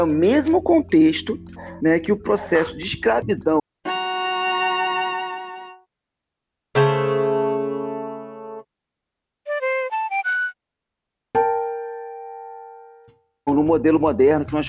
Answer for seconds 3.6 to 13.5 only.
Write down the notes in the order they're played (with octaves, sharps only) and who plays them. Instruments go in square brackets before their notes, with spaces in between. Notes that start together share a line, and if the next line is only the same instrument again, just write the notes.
[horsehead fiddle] F#4 A#5
[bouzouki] C#3 A3 C5 A5
[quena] D5
C5
A5
G5
F#6
[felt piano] A#4 G5 A5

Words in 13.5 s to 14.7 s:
no modelo moderno que nós